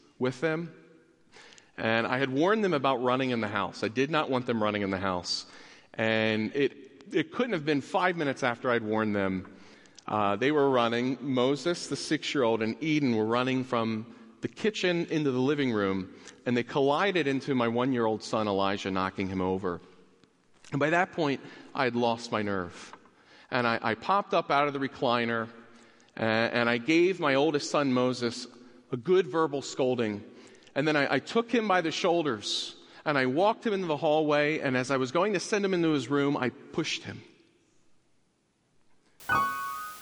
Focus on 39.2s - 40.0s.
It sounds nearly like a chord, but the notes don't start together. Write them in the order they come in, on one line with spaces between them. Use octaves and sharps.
F#6 D#6 C#6